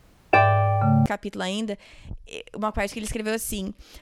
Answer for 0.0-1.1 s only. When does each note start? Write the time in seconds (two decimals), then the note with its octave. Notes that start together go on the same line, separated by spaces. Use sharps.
0.33 G#2 D5 G5 E7
0.82 C#3 A3